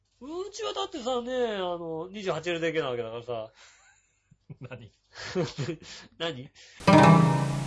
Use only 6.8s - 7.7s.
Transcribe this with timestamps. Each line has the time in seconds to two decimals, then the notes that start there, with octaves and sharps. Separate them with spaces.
6.87 G3
6.93 D#3
6.98 C#3
7.03 E3